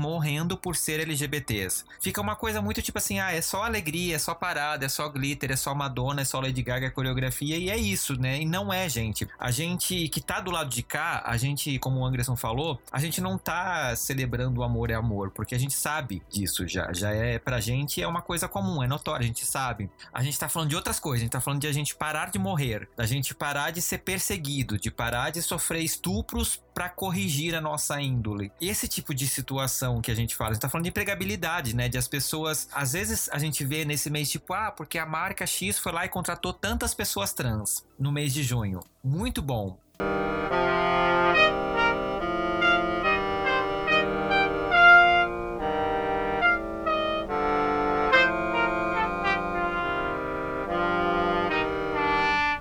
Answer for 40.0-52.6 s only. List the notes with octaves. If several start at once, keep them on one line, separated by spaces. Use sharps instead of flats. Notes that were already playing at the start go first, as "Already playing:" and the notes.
Already playing: G2 D#3 G3
C3 F3
C3 D#3 G3 D#5
A#4
A2 F3
F5
G2 D#3 G3 D#5
C5
G2 D#3 G3 D#5
G5
A#2 F3 F5
G2 D#3 G3
A2 G3 F5
D#5
G2 D3 F3
A2 F3 C5
A#4
G2 A4
F3
G4
F4
C3 D#3 G3
G2 F3
G2 D#3 G3 D#4
D4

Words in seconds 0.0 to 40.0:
morrendo por ser LGBTs. Fica uma coisa muito tipo assim, ah, é só alegria, é só parada, é só glitter, é só Madonna, é só Lady Gaga, coreografia, e é isso, né? E não é, gente. A gente que tá do lado de cá, a gente, como o Anderson falou, a gente não tá celebrando o amor é amor, porque a gente sabe disso já. Já é, pra gente, é uma coisa comum, é notória gente sabe. A gente tá falando de outras coisas, a gente tá falando de a gente parar de morrer, da gente parar de ser perseguido, de parar de sofrer estupros para corrigir a nossa índole. Esse tipo de situação que a gente fala, a gente tá falando de empregabilidade, né? De as pessoas, às vezes a gente vê nesse mês tipo, ah, porque a marca X foi lá e contratou tantas pessoas trans no mês de junho. Muito bom.